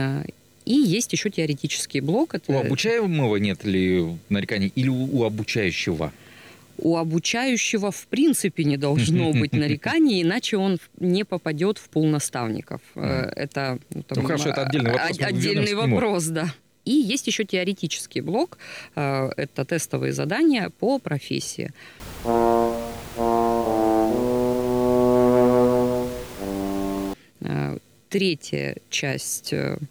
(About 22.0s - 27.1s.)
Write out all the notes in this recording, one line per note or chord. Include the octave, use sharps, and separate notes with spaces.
A#2
A#2
A2
B2
B2
G2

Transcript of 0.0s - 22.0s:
И есть еще теоретический блок. Это... У обучаемого нет ли нареканий или у обучающего? у обучающего в принципе не должно быть нареканий, иначе он не попадет в пул наставников. Э, это, ну, там, ну хорошо, это отдельный вопрос. Отдельный вопрос, да. И есть еще теоретический блок. Э, это тестовые задания по профессии.